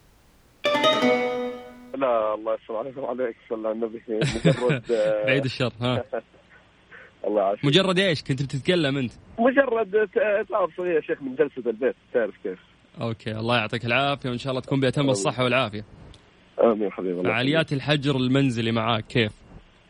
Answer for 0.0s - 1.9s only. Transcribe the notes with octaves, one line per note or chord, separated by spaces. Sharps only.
D5
D4
D#5
A3
B3